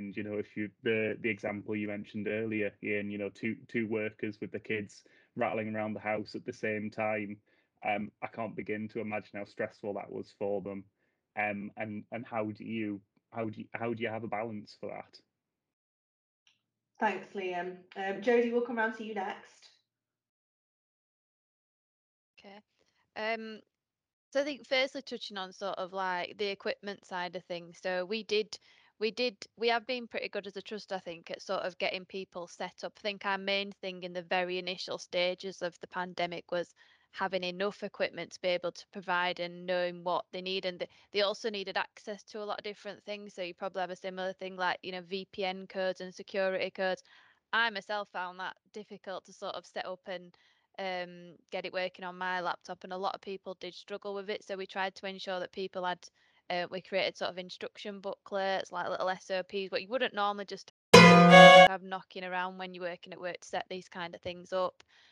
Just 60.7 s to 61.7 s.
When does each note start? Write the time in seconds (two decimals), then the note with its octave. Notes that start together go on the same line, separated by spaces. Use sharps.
60.94 F3 B4
61.30 C#5 F5 F#5